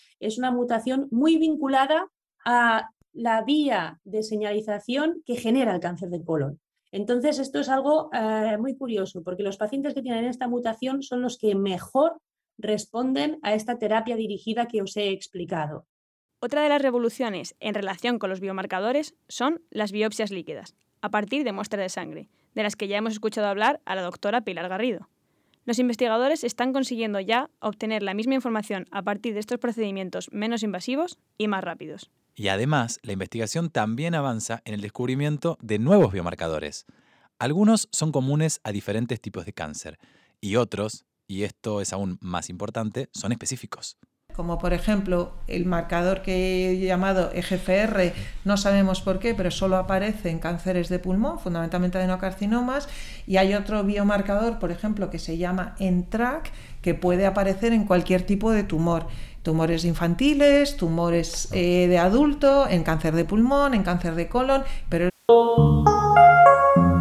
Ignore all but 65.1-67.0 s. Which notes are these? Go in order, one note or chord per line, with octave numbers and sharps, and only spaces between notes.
A#3
D2
G#4
F5
C#5
F2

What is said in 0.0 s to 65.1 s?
es una mutación muy vinculada a la vía de señalización que genera el cáncer de colon. Entonces, esto es algo eh, muy curioso, porque los pacientes que tienen esta mutación son los que mejor responden a esta terapia dirigida que os he explicado. Otra de las revoluciones en relación con los biomarcadores son las biopsias líquidas, a partir de muestras de sangre, de las que ya hemos escuchado hablar a la doctora Pilar Garrido. Los investigadores están consiguiendo ya obtener la misma información a partir de estos procedimientos menos invasivos y más rápidos. Y además, la investigación también avanza en el descubrimiento de nuevos biomarcadores. Algunos son comunes a diferentes tipos de cáncer y otros, y esto es aún más importante, son específicos como por ejemplo el marcador que he llamado EGFR, no sabemos por qué, pero solo aparece en cánceres de pulmón, fundamentalmente adenocarcinomas, y hay otro biomarcador, por ejemplo, que se llama ENTRAC, que puede aparecer en cualquier tipo de tumor. Tumores infantiles, tumores eh, de adulto, en cáncer de pulmón, en cáncer de colon, pero